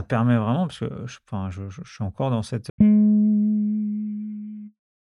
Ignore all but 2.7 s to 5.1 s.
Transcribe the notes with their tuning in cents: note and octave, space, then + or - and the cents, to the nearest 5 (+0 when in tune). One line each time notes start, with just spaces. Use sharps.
G#3 +25